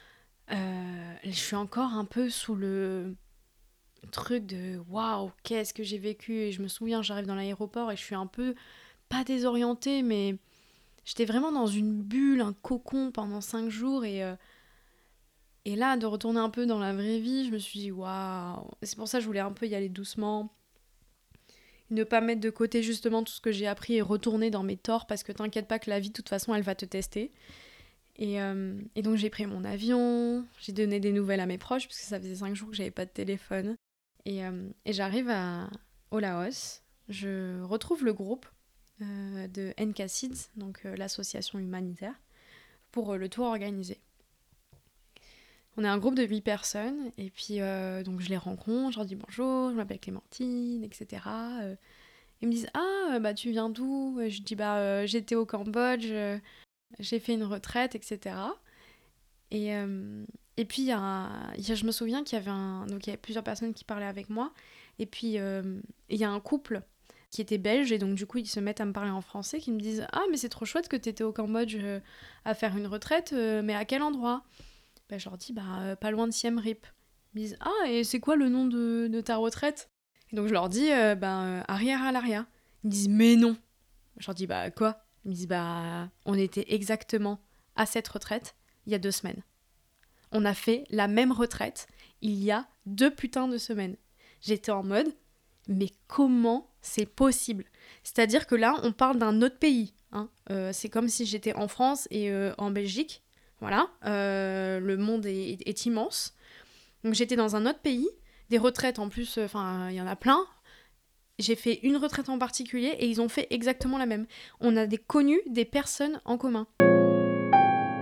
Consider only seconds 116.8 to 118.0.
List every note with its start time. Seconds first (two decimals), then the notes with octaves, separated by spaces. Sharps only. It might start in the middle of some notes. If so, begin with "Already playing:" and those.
Already playing: A#2 F3 G#3 C4 C#5
117.53 G5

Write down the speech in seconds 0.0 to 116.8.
Euh, je suis encore un peu sous le truc de waouh, qu'est-ce que j'ai vécu? Et je me souviens, j'arrive dans l'aéroport et je suis un peu, pas désorientée, mais j'étais vraiment dans une bulle, un cocon pendant cinq jours. Et, euh, et là, de retourner un peu dans la vraie vie, je me suis dit waouh. C'est pour ça que je voulais un peu y aller doucement. Ne pas mettre de côté justement tout ce que j'ai appris et retourner dans mes torts parce que t'inquiète pas que la vie, de toute façon, elle va te tester. Et, euh, donc j'ai pris mon avion, j'ai donné des nouvelles à mes proches parce que ça faisait cinq jours que j'avais pas de téléphone. Et, euh, et j'arrive à, au Laos, je retrouve le groupe euh, de NKSIDS, donc l'association humanitaire, pour le tour organisé. On est un groupe de 8 personnes, et puis donc je les rencontre, je leur dis bonjour, je m'appelle Clémentine, etc. ils me disent Ah, bah tu viens d'où? Je dis Bah j'étais au Cambodge, j'ai fait une retraite, etc. Et, euh, et puis, y a, je me souviens qu'il y avait un, donc y avait plusieurs personnes qui parlaient avec moi. Et puis, euh, il y a un couple qui était belge, et donc du coup, ils se mettent à me parler en français, qui me disent Ah, mais c'est trop chouette que tu étais au Cambodge euh, à faire une retraite, mais à quel endroit? Ben, Je leur dis Bah, pas loin de Siem Reap. Ils me disent Ah, et c'est quoi le nom de, ta retraite? Et donc, je leur dis arrière à l'arrière. Ils me disent Mais non Je leur dis Bah, quoi? Ils me disent bah on était exactement à cette retraite il y a deux semaines. On a fait la même retraite il y a deux putains de semaines. J'étais en mode mais comment c'est possible? C'est-à-dire que là on parle d'un autre pays. Hein. Euh, c'est comme si j'étais en France et euh, en Belgique. Voilà, euh, le monde est, immense. Donc j'étais dans un autre pays, des retraites en plus, enfin il y en a plein, j'ai fait une retraite en particulier et ils ont fait exactement la même. On a des connus, des personnes en commun.